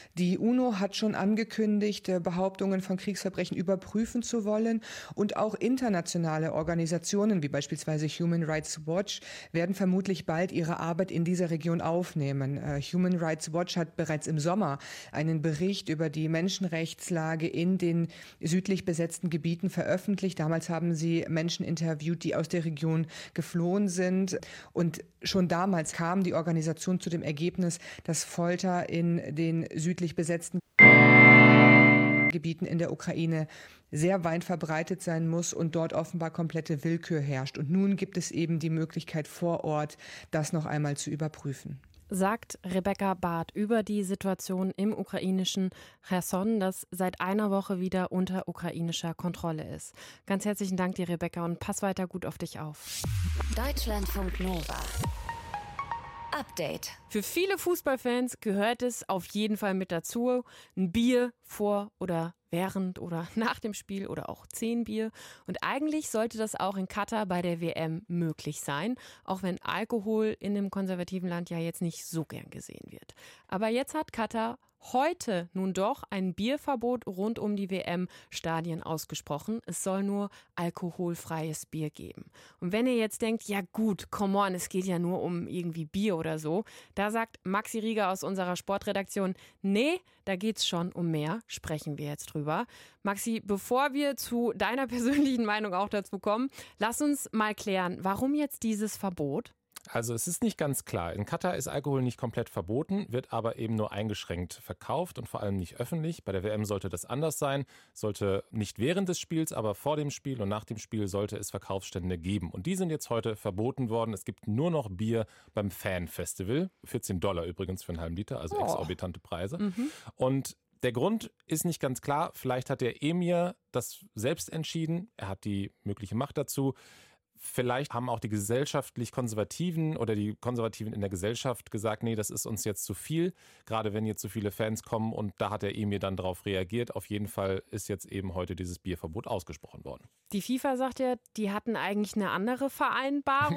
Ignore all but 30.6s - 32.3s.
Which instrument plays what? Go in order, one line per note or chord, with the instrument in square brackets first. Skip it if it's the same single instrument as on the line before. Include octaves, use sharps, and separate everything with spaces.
[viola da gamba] B2 D3 A3 [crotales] C7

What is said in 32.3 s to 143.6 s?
Gebieten in der Ukraine sehr weit verbreitet sein muss und dort offenbar komplette Willkür herrscht. Und nun gibt es eben die Möglichkeit vor Ort, das noch einmal zu überprüfen sagt Rebecca Barth über die Situation im ukrainischen Cherson, das seit einer Woche wieder unter ukrainischer Kontrolle ist. Ganz herzlichen Dank dir, Rebecca, und pass weiter gut auf dich auf. Deutschlandfunk Nova. Update. Für viele Fußballfans gehört es auf jeden Fall mit dazu, ein Bier vor oder während oder nach dem Spiel oder auch zehn Bier. Und eigentlich sollte das auch in Katar bei der WM möglich sein, auch wenn Alkohol in dem konservativen Land ja jetzt nicht so gern gesehen wird. Aber jetzt hat Katar heute nun doch ein Bierverbot rund um die WM-Stadien ausgesprochen. Es soll nur alkoholfreies Bier geben. Und wenn ihr jetzt denkt, ja gut, come on, es geht ja nur um irgendwie Bier oder so, da sagt Maxi Rieger aus unserer Sportredaktion, nee, da geht's schon um mehr, sprechen wir jetzt drüber. Maxi, bevor wir zu deiner persönlichen Meinung auch dazu kommen, lass uns mal klären, warum jetzt dieses Verbot? Also es ist nicht ganz klar. In Katar ist Alkohol nicht komplett verboten, wird aber eben nur eingeschränkt verkauft und vor allem nicht öffentlich. Bei der WM sollte das anders sein. Sollte nicht während des Spiels, aber vor dem Spiel und nach dem Spiel sollte es Verkaufsstände geben. Und die sind jetzt heute verboten worden. Es gibt nur noch Bier beim Fan-Festival. 14 Dollar übrigens für einen halben Liter, also oh. exorbitante Preise. Mhm. Und der Grund ist nicht ganz klar. Vielleicht hat der Emir das selbst entschieden. Er hat die mögliche Macht dazu. Vielleicht haben auch die gesellschaftlich Konservativen oder die Konservativen in der Gesellschaft gesagt, nee, das ist uns jetzt zu viel, gerade wenn jetzt so viele Fans kommen und da hat der Emir dann darauf reagiert. Auf jeden Fall ist jetzt eben heute dieses Bierverbot ausgesprochen worden. Die FIFA sagt ja, die hatten eigentlich eine andere Vereinbarung.